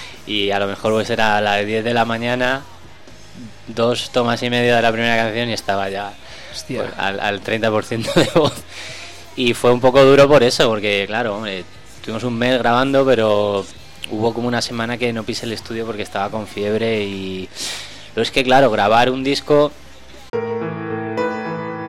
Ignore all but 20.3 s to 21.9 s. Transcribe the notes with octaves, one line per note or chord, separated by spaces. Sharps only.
A2 A#4
E3
A2
A2 B4
E3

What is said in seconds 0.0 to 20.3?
Y a lo mejor pues era a las 10 de la mañana, dos tomas y media de la primera canción y estaba ya pues, al, al 30% de voz. Y fue un poco duro por eso, porque claro, hombre, tuvimos un mes grabando, pero hubo como una semana que no pisé el estudio porque estaba con fiebre y... Pero es que claro, grabar un disco